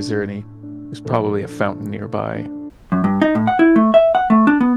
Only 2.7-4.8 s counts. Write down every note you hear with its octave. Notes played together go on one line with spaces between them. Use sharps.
F#2
G2
D#4
A2
F#5
E4
A3
E5
F#5
A3
D4
B3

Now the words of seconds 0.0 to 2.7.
Is there any? There's probably a fountain nearby.